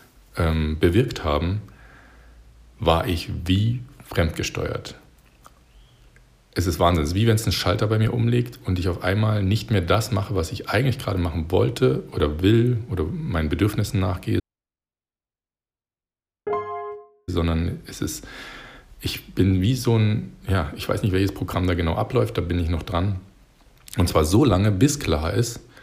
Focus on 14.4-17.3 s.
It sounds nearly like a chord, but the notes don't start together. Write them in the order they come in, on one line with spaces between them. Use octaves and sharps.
G#4 F5 C6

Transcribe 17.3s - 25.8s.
sondern es ist, ich bin wie so ein, ja, ich weiß nicht, welches Programm da genau abläuft, da bin ich noch dran. Und zwar so lange, bis klar ist,